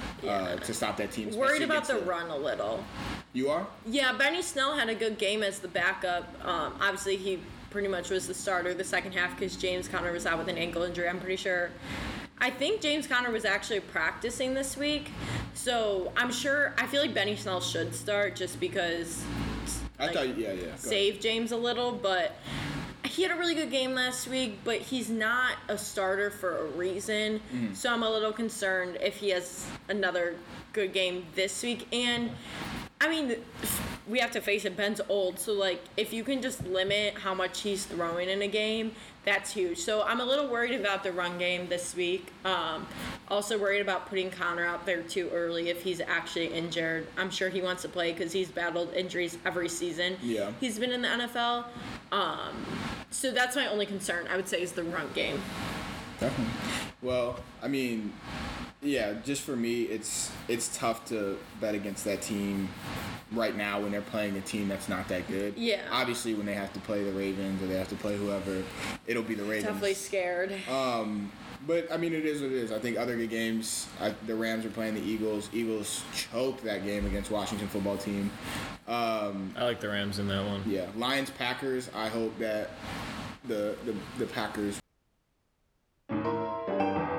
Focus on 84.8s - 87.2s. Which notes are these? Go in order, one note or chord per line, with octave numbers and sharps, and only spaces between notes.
D#2 A2 C#4
E4 A#4 C6
G3 D4 F#4 G#4
G2 A#4 G5 E7
G1 E2